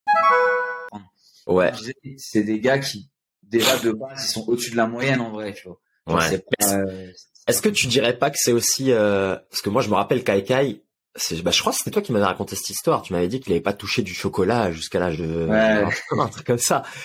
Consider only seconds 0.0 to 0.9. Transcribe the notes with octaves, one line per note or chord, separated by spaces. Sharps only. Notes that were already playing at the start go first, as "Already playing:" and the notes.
G#5
E5
C#6
B4